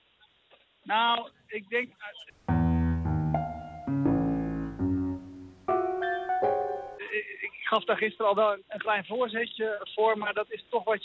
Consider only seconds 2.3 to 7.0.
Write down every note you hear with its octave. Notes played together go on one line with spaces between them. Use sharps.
E2
D#2
F5
C#3
A1
F#2
F4 F#4 E5 D6
F5 G6 A6
F#5
G4 G#4 C5 C#5 F#5 G5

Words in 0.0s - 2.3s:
Nou, ik denk,